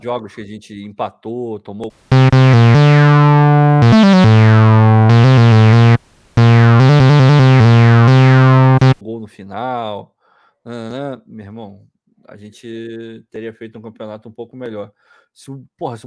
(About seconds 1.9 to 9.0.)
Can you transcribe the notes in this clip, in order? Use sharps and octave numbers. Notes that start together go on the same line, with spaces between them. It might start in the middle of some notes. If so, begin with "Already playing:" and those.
C3
C3
A#2
D3
A#2
A3
G3
F#3
A2
A#2
C3
A#2
A2
A#2
A#2
C3
D3
C3
D3
C3
D3
C3
A2
A#2
C3
C3